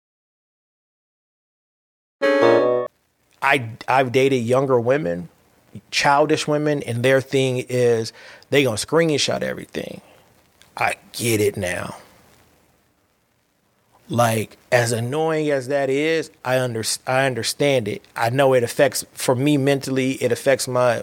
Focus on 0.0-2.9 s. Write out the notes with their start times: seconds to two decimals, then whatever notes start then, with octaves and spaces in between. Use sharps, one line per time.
2.23 C#4 D4 G#4 A4
2.42 A#2 D5 D#5 C#6
2.60 B2